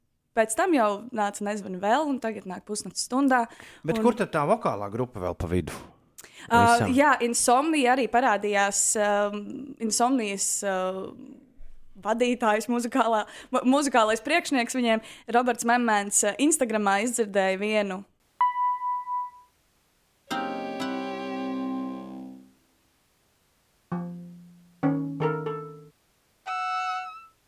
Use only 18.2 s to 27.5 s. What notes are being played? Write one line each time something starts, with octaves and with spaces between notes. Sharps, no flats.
B5
F#1 C4 D#4 G4 C#5 F5
C2 C4 E4 F#5
F3
D#3 C#4
D#3 A4 A#4
A4
F#5 E6